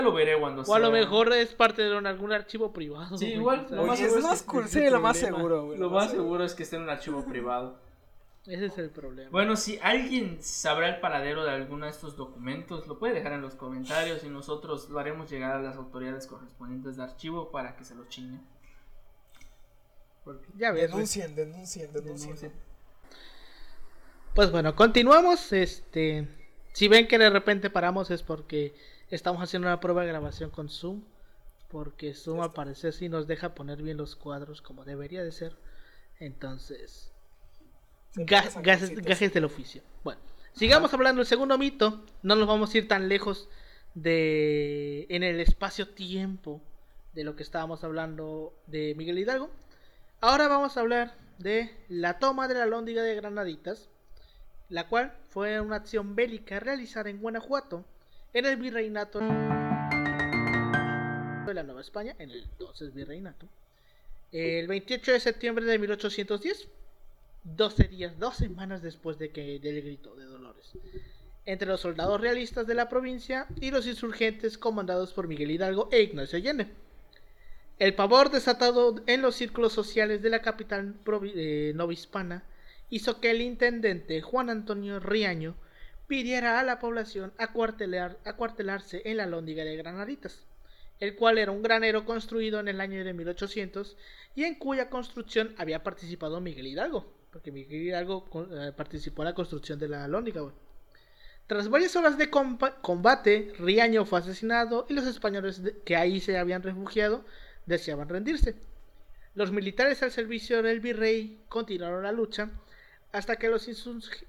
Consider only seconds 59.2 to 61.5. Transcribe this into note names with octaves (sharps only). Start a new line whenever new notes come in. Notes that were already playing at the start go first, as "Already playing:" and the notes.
Already playing: A3
D3
D3
D3
D4 C7
A#6
D4
A#6
A#2 C7
C7
A#2 A#6
D3 G6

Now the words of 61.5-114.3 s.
de la Nueva España, en el entonces virreinato, el 28 de septiembre de 1810, 12 días, dos semanas después de que del grito de Dolores, entre los soldados realistas de la provincia y los insurgentes comandados por Miguel Hidalgo e Ignacio Allende. El pavor desatado en los círculos sociales de la capital eh, novohispana hizo que el intendente Juan Antonio Riaño pidiera a la población acuartelar- acuartelarse en la lóndiga de Granaditas, el cual era un granero construido en el año de 1800 y en cuya construcción había participado Miguel Hidalgo, porque Miguel Hidalgo eh, participó en la construcción de la lóndiga. Tras varias horas de combate, Riaño fue asesinado y los españoles que ahí se habían refugiado deseaban rendirse. Los militares al servicio del virrey continuaron la lucha hasta que los insurg-